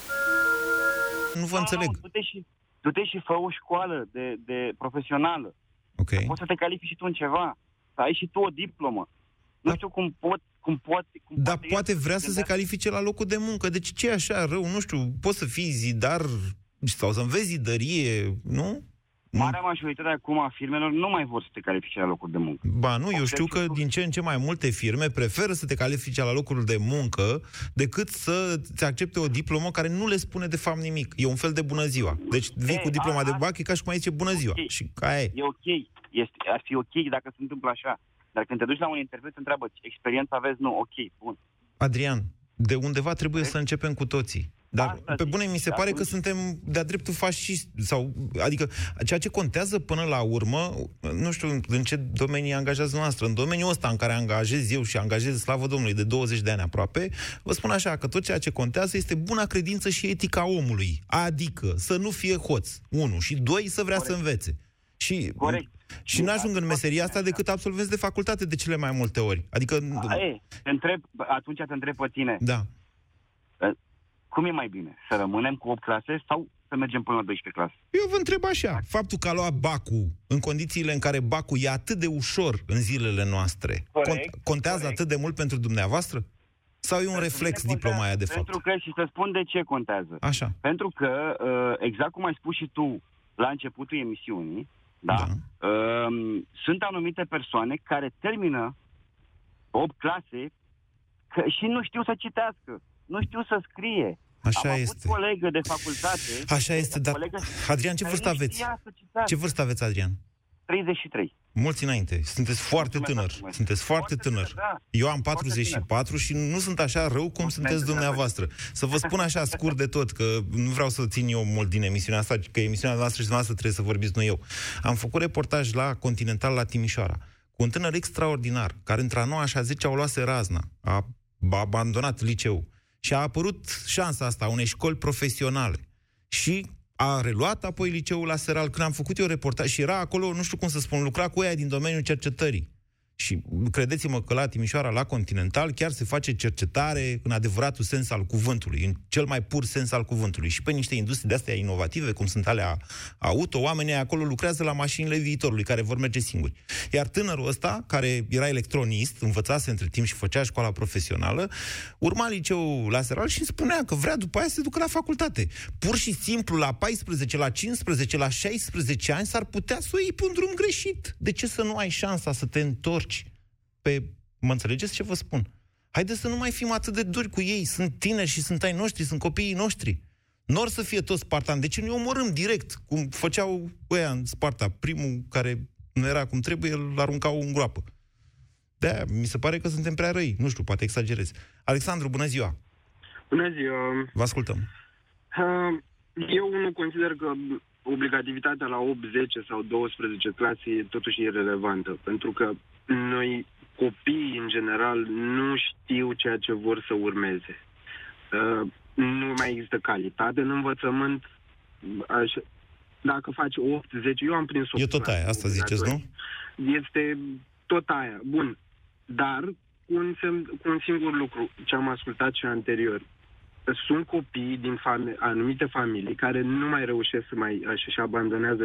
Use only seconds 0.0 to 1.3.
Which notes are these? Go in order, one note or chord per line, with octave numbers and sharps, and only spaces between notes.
C#5 F6
E4
A#4
E4
C#5
A#4
E4